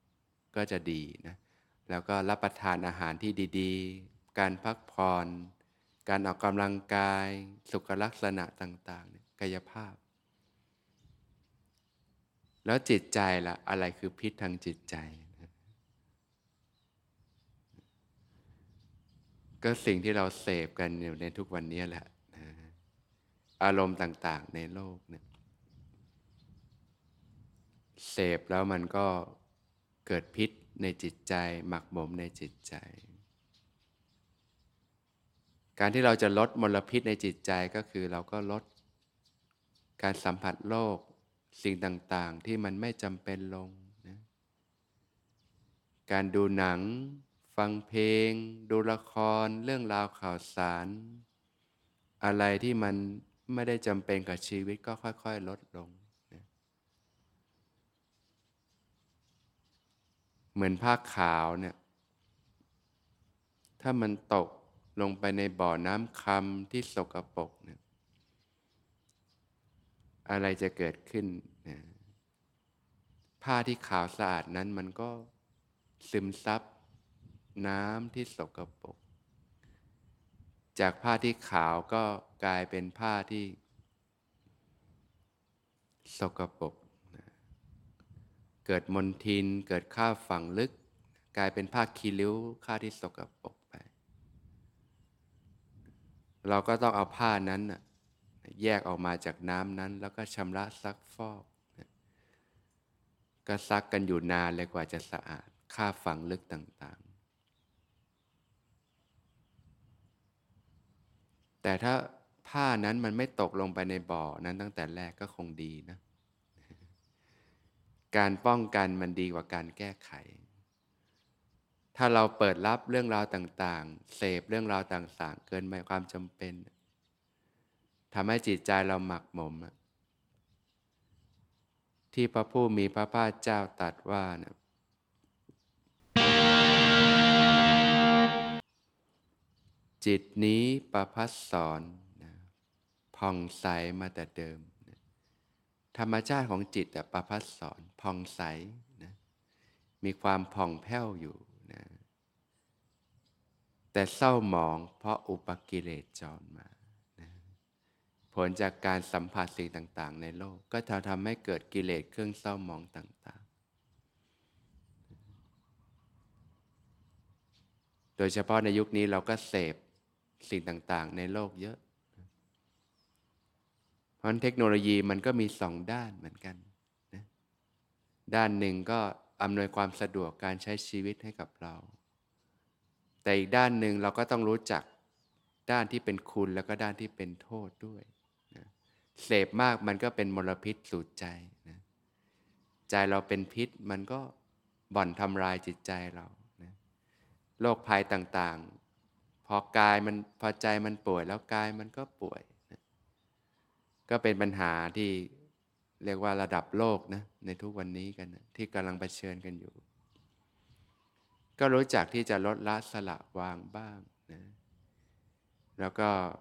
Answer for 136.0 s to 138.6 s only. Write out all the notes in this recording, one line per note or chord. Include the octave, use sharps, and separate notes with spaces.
A#3 G4